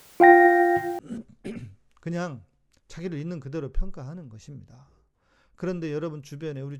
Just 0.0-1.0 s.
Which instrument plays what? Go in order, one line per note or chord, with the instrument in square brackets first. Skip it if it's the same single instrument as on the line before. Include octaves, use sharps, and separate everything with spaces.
[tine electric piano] F4 F5 G5 A#6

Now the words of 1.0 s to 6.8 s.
그냥 자기를 있는 그대로 평가하는 것입니다. 그런데 여러분 주변에 우리